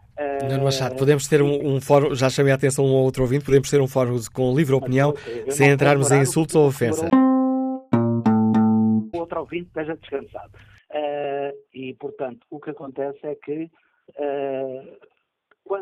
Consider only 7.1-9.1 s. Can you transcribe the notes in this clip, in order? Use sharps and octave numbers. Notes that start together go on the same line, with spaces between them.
C4
A#2
A2
A2